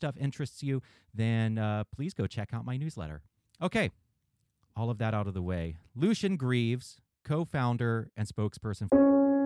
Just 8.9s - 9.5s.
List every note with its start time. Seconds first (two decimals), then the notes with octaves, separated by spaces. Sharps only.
8.92 C#4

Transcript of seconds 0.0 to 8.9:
stuff interests you, then uh, please go check out my newsletter. Okay, all of that out of the way. Lucian Greaves co founder and spokesperson